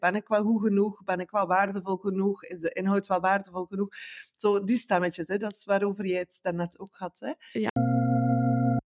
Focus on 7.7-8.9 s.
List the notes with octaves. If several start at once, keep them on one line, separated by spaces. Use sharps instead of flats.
B2 A#3 C4 F5